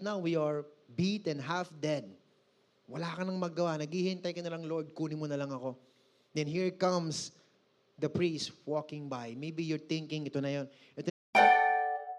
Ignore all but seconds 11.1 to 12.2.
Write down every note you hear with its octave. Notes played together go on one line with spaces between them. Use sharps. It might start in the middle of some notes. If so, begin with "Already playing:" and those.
A4 D5 F#5 G5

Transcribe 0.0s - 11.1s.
now, we are beat and half dead. Wala ka nang magawa. Naghihintay ka na lang, Lord, kunin mo na lang ako. Then here comes the priest walking by. Maybe you're thinking, ito na yun. Ito